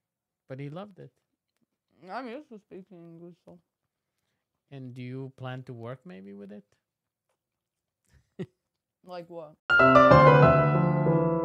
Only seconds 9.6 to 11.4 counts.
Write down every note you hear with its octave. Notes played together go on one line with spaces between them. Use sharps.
F6
C3 E5 E6
D5 D6
D2 C5 C6
B4 B5
D2 E5 E6
F3
E3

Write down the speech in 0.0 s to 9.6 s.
but he loved it. I'm used to speaking English, so. And do you plan to work maybe with it? Like what?